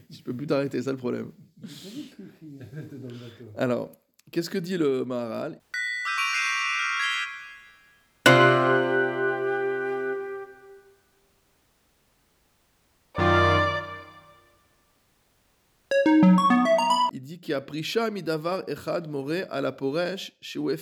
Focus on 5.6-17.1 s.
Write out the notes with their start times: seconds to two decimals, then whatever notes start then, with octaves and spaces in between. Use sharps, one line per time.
5.74 F#6 A#6 B6
6.05 D6 E6 G6 D#7
6.18 C#6 D7 D#7 F7
6.33 F#6 A#6 C7 D#7 E7
6.79 F6
7.00 G#6 B6 C7 G7
8.26 C3 F4 G4 C5 D5 F#6
13.18 F#2 D#3 F4 D5
15.91 C#5
16.06 D#4
16.23 F#3
16.38 C#6
16.50 B3
16.65 E5
16.78 A#5
16.90 B5